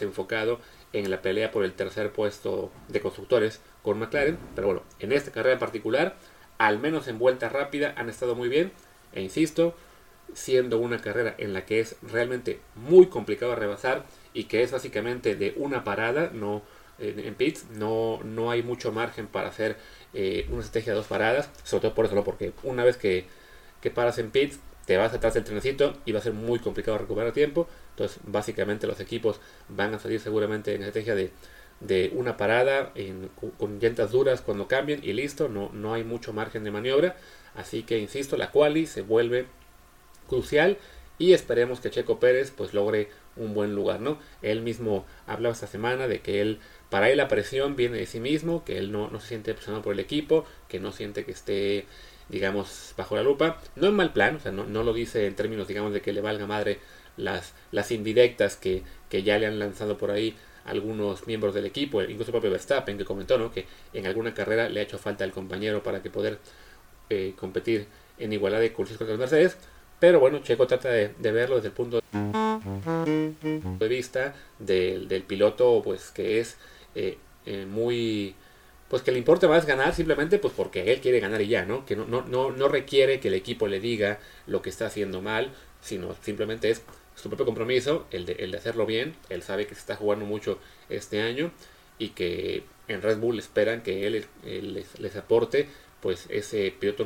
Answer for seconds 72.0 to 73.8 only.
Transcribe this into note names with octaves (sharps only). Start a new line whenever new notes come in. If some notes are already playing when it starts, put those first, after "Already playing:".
G#2
A3
G2
E3
D#3
D#3
F#2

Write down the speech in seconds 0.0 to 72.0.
enfocado en la pelea por el tercer puesto de constructores con McLaren, pero bueno, en esta carrera en particular, al menos en vuelta rápida han estado muy bien, e insisto, siendo una carrera en la que es realmente muy complicado rebasar y que es básicamente de una parada, no en, pits, no, no hay mucho margen para hacer eh, una estrategia de dos paradas, sobre todo por eso, porque una vez que, que paras en pits, te vas atrás del trenecito y va a ser muy complicado recuperar tiempo. Entonces, básicamente los equipos van a salir seguramente en estrategia de, de una parada con llantas duras cuando cambien y listo, no, no hay mucho margen de maniobra. Así que, insisto, la quali se vuelve crucial y esperemos que Checo Pérez pues logre un buen lugar, ¿no? Él mismo hablaba esta semana de que él, para él la presión viene de sí mismo, que él no, no se siente presionado por el equipo, que no siente que esté, digamos, bajo la lupa. No en mal plan, o sea, no, no lo dice en términos, digamos, de que le valga madre las, las indirectas que, que ya le han lanzado por ahí algunos miembros del equipo, incluso el propio Verstappen que comentó ¿no? que en alguna carrera le ha hecho falta el compañero para que poder eh, competir en igualdad de cursos contra los Mercedes. Pero bueno, Checo trata de, verlo desde el punto